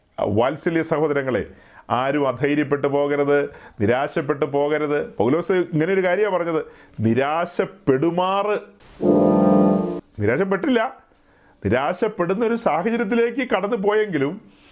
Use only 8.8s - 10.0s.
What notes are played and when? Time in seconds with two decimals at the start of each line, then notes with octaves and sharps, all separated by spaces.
9.02 G2 D#3 F3 G3 A3 D4